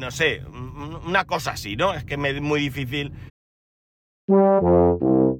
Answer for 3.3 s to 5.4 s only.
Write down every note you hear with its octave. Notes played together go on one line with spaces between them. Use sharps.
G3
F2
C2